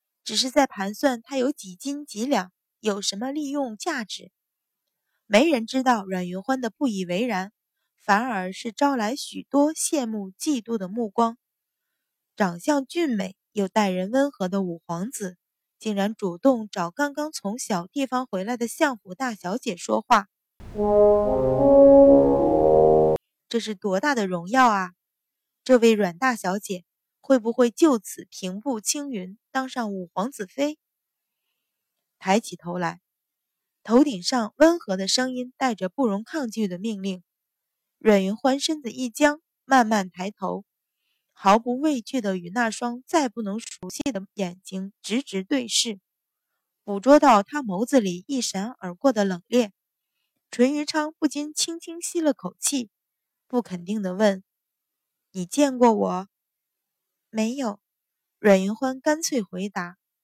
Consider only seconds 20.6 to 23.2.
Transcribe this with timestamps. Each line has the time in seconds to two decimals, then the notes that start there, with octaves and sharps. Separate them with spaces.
20.77 G#3
21.25 C3
21.58 C#4
22.06 C#2
22.37 D#2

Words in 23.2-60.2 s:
这是多大的荣耀啊！这位阮大小姐会不会就此平步青云，当上五皇子妃？抬起头来，头顶上温和的声音带着不容抗拒的命令。阮云欢身子一僵。慢慢抬头，毫不畏惧地与那双再不能熟悉的眼睛直直对视，捕捉到他眸子里一闪而过的冷冽。淳于昌不禁轻轻吸了口气，不肯定地问：“你见过我？”“没有。”阮云欢干脆回答。